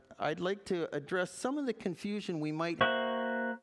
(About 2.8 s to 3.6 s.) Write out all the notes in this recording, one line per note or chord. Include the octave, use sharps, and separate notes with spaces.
A#3 F#4 C5 E5 C#6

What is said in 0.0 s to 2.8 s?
I'd like to address some of the confusion we might